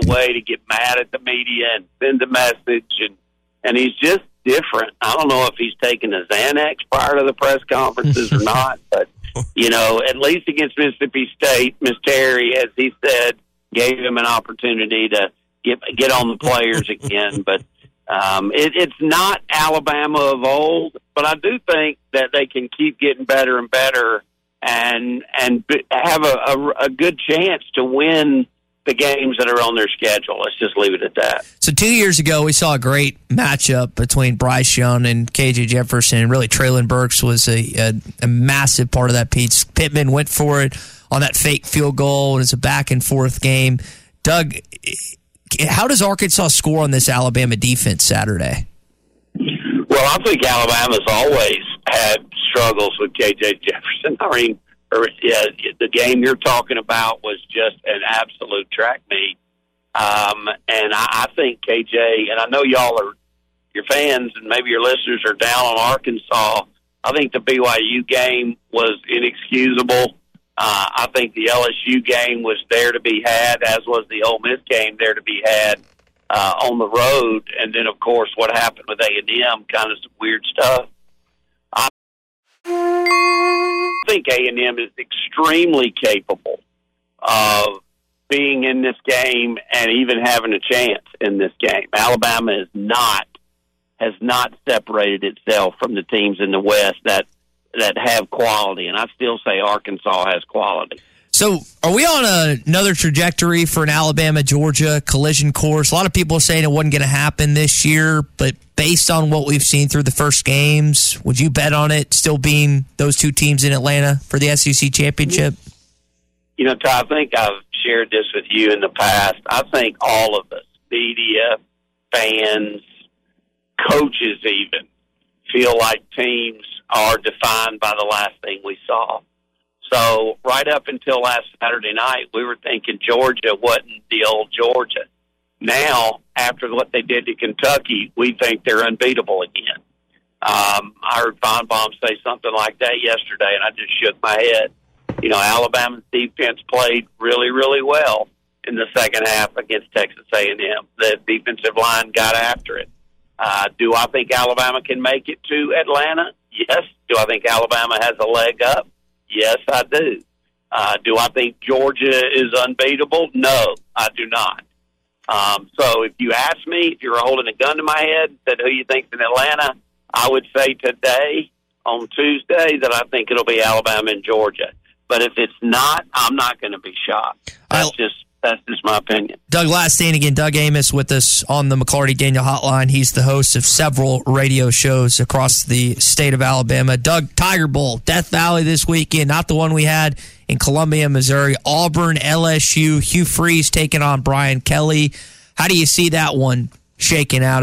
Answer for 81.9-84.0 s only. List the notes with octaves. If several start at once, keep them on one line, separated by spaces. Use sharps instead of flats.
F4
C#6 C7